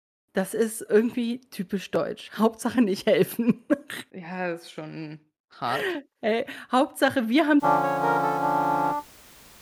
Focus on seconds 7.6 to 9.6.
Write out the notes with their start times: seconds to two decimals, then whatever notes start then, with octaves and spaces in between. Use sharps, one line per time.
7.63 D3 F3 C#4 D4
7.83 C#5
8.03 A#4
8.23 A4
8.43 D4